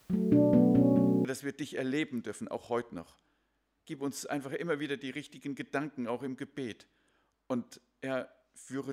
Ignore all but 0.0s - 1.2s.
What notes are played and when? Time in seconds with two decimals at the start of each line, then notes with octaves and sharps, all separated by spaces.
0.10 F#3 A3
0.32 B2 D4
0.53 F#3 A3 B3
0.75 B2 C#4
0.96 F#3 A3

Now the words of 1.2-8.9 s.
dass wir dich erleben dürfen, auch heute noch. Gib uns einfach immer wieder die richtigen Gedanken, auch im Gebet. Und Herr, führe